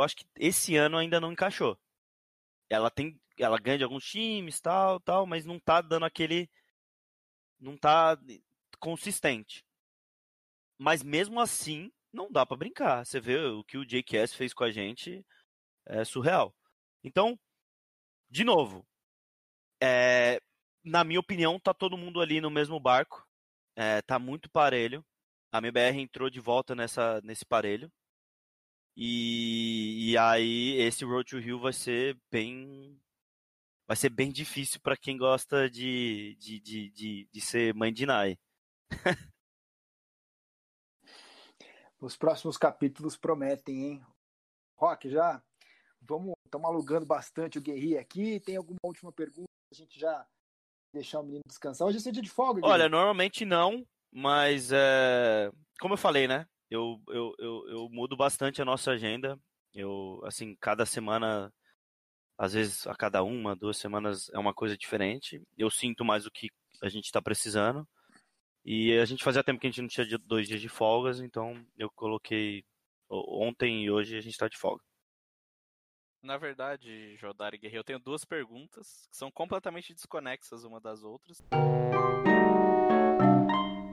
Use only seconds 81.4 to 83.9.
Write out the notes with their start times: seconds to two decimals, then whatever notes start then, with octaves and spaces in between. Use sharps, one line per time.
81.52 B2 D3 A#4 G5
81.92 G4 C6
82.25 G3 A3 D#4 F#4 A#5
82.90 A3 C#5
83.20 C3 G3 D4 F5
83.49 A#5 C6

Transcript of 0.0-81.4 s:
acho que esse ano ainda não encaixou. Ela tem. Ela ganha de alguns times, tal, tal, mas não tá dando aquele. Não tá consistente. Mas mesmo assim, não dá para brincar. Você vê o que o JKS fez com a gente, é surreal. Então, de novo, é, na minha opinião, tá todo mundo ali no mesmo barco. É, tá muito parelho. A MBR entrou de volta nessa, nesse parelho. E, e aí esse Road to Rio vai ser bem vai ser bem difícil para quem gosta de, de, de, de, de ser mãe de Nai. Os próximos capítulos prometem, hein? Rock, já vamos, estamos alugando bastante o Guerri aqui. Tem alguma última pergunta? A gente já deixar o menino descansar. Hoje é dia de folga, Guerri. Olha, normalmente não, mas é, como eu falei, né? Eu, eu, eu, eu mudo bastante a nossa agenda. Eu, assim, cada semana, às vezes a cada uma, duas semanas é uma coisa diferente. Eu sinto mais o que a gente está precisando. E a gente fazia tempo que a gente não tinha dois dias de folgas, então eu coloquei ontem e hoje a gente está de folga. Na verdade, Jodari Guerreiro, eu tenho duas perguntas que são completamente desconexas uma das outras,